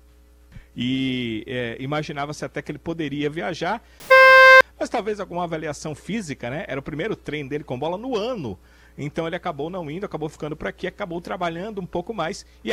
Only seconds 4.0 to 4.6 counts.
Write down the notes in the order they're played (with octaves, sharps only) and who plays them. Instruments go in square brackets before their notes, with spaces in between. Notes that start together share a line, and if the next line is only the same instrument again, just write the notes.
[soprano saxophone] C5